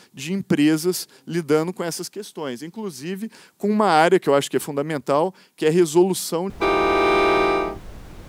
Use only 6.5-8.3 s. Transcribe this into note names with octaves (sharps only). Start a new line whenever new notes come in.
E3 F#3 A3 D#4 F4 G4